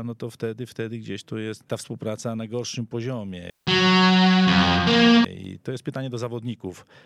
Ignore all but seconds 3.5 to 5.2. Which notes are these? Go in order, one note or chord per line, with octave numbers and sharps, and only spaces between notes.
F#3
F2
A#3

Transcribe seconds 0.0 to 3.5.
No to wtedy, wtedy gdzieś to jest ta współpraca na gorszym poziomie.